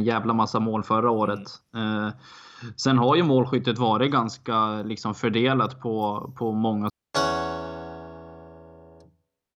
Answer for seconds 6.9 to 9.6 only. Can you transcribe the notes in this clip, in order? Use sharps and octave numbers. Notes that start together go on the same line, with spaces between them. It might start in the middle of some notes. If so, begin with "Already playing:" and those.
E2 C#4 C#5 F#5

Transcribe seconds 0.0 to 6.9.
jävla massa mål förra året. Mm. Sen har ju målskyttet varit ganska liksom fördelat på, på många